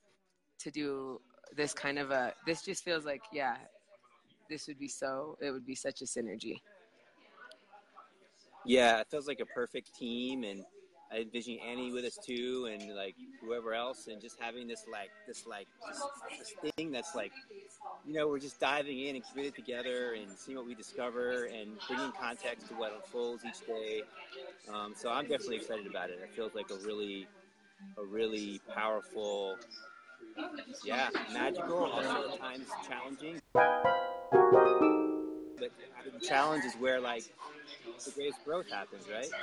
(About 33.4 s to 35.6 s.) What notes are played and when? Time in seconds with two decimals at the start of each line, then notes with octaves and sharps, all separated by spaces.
33.55 B4 D#5 F5 G5 G#5
33.84 C5 F5 B5
34.32 F#4 G4 A#4 F5 G#5
34.51 F#4 G4 A#4 C5 D#5
34.65 D#6
34.81 D#4 G4 A4 D6 E6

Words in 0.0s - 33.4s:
to do this kind of a this just feels like yeah, this would be so it would be such a synergy. Yeah, it feels like a perfect team and I envision Annie with us too, and like whoever else, and just having this like this like this, this thing that's like, you know, we're just diving in and committed together and seeing what we discover and bringing context to what unfolds each day. Um, so I'm definitely excited about it. It feels like a really, a really powerful, yeah, magical, also at times challenging.